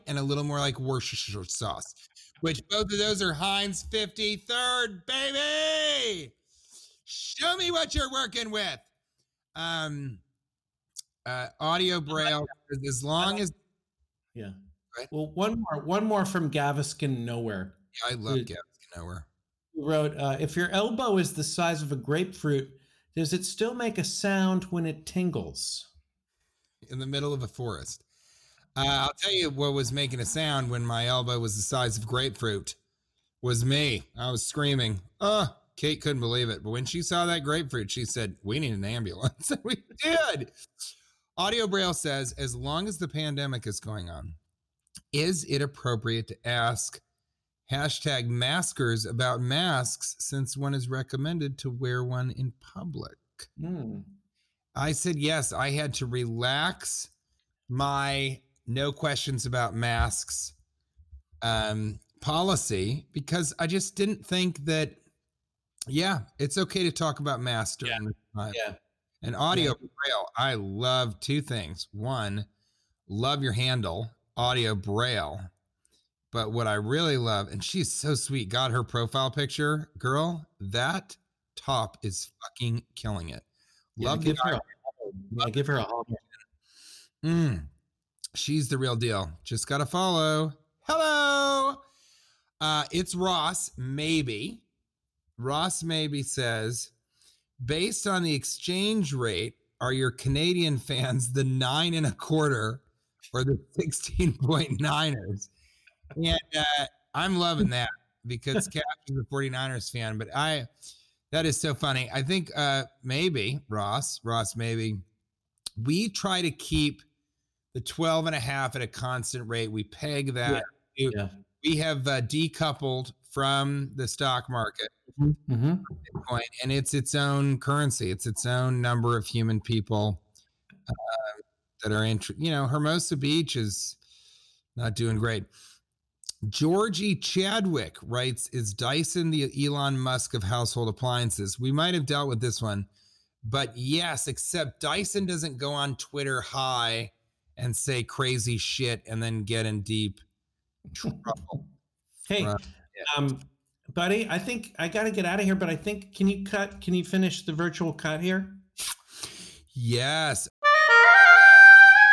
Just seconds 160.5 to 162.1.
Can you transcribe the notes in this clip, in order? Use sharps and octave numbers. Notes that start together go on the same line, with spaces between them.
D5
D#5
A#4
F5
G5
F5
G5
G#5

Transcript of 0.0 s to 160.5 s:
and a little more like Worcestershire sauce, which both of those are Heinz 53rd, baby. Show me what you're working with. Um, uh, audio braille, as long as Yeah. Right. Well, one more, one more from Gaviscon Nowhere. Yeah, I love. Gavin Nowhere. who wrote, uh, "If your elbow is the size of a grapefruit, does it still make a sound when it tingles?" in the middle of a forest. Uh, I'll tell you what was making a sound when my elbow was the size of grapefruit was me. I was screaming. Oh, Kate couldn't believe it. But when she saw that grapefruit, she said, We need an ambulance. We did. Audio Braille says, as long as the pandemic is going on, is it appropriate to ask hashtag maskers about masks since one is recommended to wear one in public? Hmm. I said yes. I had to relax my no questions about masks um, policy because I just didn't think that. Yeah, it's okay to talk about masks during this time. Yeah. And audio Yeah. braille, I love two things. One, love your handle, audio braille. But what I really love, and she's so sweet, got her profile picture, girl. That top is fucking killing it. Yeah, Love give the her a, yeah, give her a hug. Mm, she's the real deal. Just got to follow. Hello. Uh, it's Ross, maybe. Ross maybe says, based on the exchange rate, are your Canadian fans the nine and a quarter or the 16.9ers? And uh, I'm loving that because Cap is a 49ers fan, but I, that is so funny. I think uh, maybe Ross, Ross, maybe we try to keep the 12 and a half at a constant rate. We peg that. Yeah. We have uh, decoupled from the stock market Mm-hmm. Bitcoin, and it's its own currency. It's its own number of human people uh, that are in. You know, Hermosa Beach is not doing great. Georgie Chadwick writes, "Is Dyson the Elon Musk of household appliances?" We might have dealt with this one, but yes, except Dyson doesn't go on Twitter high and say crazy shit and then get in deep trouble. Hey. Um, buddy, I think I got to get out of here, but I think can you cut? Can you finish the virtual cut here? Yes.